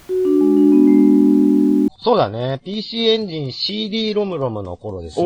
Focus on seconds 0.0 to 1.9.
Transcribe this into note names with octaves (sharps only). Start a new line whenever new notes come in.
F#4
D4
G#3
D4
B3
G#3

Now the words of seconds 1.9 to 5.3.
そうだね。PC エンジン CD ロムロムの頃ですよ。